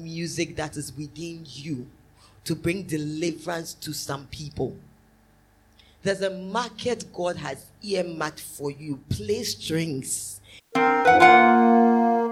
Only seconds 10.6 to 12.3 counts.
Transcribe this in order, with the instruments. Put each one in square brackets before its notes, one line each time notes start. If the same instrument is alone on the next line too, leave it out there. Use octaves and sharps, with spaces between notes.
[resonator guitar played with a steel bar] C4 [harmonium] A#4
[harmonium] F2 G#2 F3 [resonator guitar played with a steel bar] B4 F#5
[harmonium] A#3 [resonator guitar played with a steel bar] F4 F#5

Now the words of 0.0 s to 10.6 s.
music that is within you to bring deliverance to some people. There's a market God has earmarked for you. Play strings